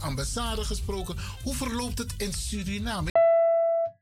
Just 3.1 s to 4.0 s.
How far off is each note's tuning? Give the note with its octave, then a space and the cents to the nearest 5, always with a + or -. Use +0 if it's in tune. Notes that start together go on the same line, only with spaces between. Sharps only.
E5 +20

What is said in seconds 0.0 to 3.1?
ambassade gesproken? Hoe verloopt het in Suriname?